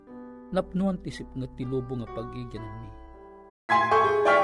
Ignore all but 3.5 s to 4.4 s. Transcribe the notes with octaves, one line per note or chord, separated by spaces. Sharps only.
G#5 C6 G#6 B6
A4 G#5 C#6 G6
G#4
D5 G5 G#5 C#6 F6 B6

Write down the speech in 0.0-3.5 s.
napnuan tisip nga tilubo nga pagigyanan mi.